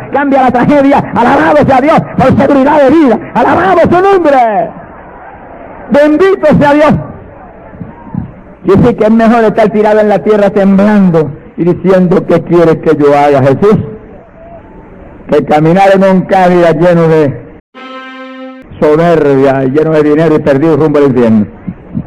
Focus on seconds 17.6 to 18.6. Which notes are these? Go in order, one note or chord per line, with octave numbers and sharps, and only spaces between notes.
C4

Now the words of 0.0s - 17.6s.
Cambia la tragedia. Alabado sea Dios por seguridad de vida. Alabado su nombre. Bendito sea Dios. Dice que es mejor estar tirado en la tierra temblando y diciendo qué quieres que yo haga, Jesús, que caminar en un cádiz lleno de